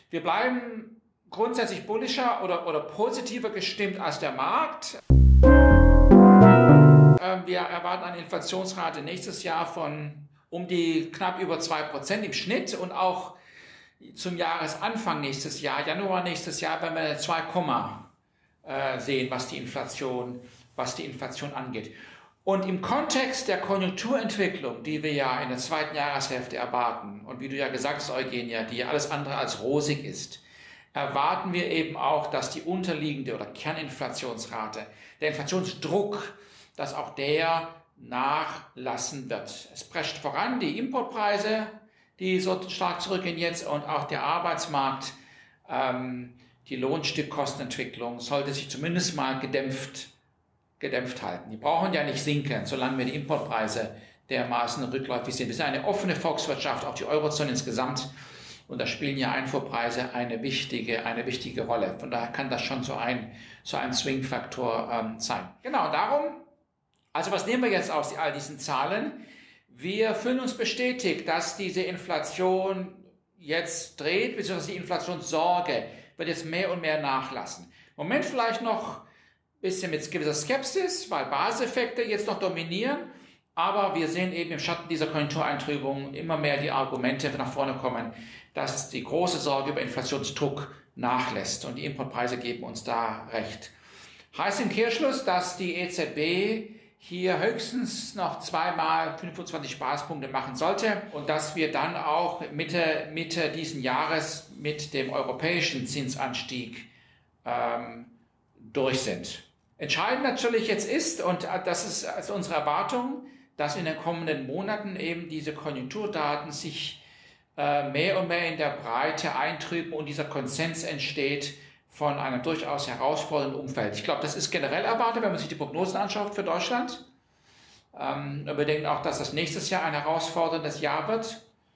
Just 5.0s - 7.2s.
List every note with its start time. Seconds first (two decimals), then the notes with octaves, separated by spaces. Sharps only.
5.10 C2
5.43 C#4 D#4 C5
5.71 E1
6.11 G3 B3 F4
6.41 B2 A#4 E5
6.69 D3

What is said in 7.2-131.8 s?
Ähm, wir erwarten eine Inflationsrate nächstes Jahr von um die knapp über zwei Prozent im Schnitt und auch zum Jahresanfang nächstes Jahr, Januar nächstes Jahr, wenn wir 2, äh, sehen, was die Inflation, was die Inflation angeht. Und im Kontext der Konjunkturentwicklung, die wir ja in der zweiten Jahreshälfte erwarten, und wie du ja gesagt hast, Eugenia, die alles andere als rosig ist, erwarten wir eben auch, dass die unterliegende oder Kerninflationsrate, der Inflationsdruck, dass auch der nachlassen wird. Es prescht voran die Importpreise, die so stark zurückgehen jetzt und auch der Arbeitsmarkt, ähm, die Lohnstückkostenentwicklung sollte sich zumindest mal gedämpft, gedämpft halten. Die brauchen ja nicht sinken, solange wir die Importpreise dermaßen rückläufig sind. Wir sind eine offene Volkswirtschaft, auch die Eurozone insgesamt. Und da spielen ja Einfuhrpreise eine wichtige, eine wichtige Rolle. Von daher kann das schon so ein, so ein Swing-Faktor ähm, sein. Genau, darum, also was nehmen wir jetzt aus all diesen Zahlen? Wir fühlen uns bestätigt, dass diese Inflation jetzt dreht, beziehungsweise die Inflationssorge wird jetzt mehr und mehr nachlassen. Moment vielleicht noch bisschen mit gewisser Skepsis, weil Baseffekte jetzt noch dominieren. Aber wir sehen eben im Schatten dieser Konjunktureintrübung immer mehr die Argumente nach vorne kommen, dass die große Sorge über Inflationsdruck nachlässt. Und die Importpreise geben uns da recht. Heißt im Kehrschluss, dass die EZB hier höchstens noch zweimal 25 Spaßpunkte machen sollte und dass wir dann auch Mitte, Mitte diesen Jahres mit dem europäischen Zinsanstieg ähm, durch sind. Entscheidend natürlich jetzt ist, und das ist also unsere Erwartung, dass in den kommenden Monaten eben diese Konjunkturdaten sich äh, mehr und mehr in der Breite eintrüben und dieser Konsens entsteht von einem durchaus herausfordernden Umfeld. Ich glaube, das ist generell erwartet, wenn man sich die Prognosen anschaut für Deutschland. Ähm, wir denken auch, dass das nächstes Jahr ein herausforderndes Jahr wird.